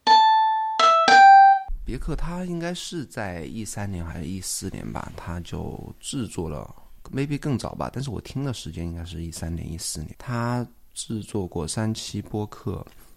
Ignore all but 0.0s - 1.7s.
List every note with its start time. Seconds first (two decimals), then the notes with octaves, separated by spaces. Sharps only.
0.07 A5
0.79 E5
1.08 G5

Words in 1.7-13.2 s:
别克它应该是在一三年还是一四年吧，它就制作了，maybe 更早吧，但是我听的时间应该是一三年一四年，它制作过三期播客。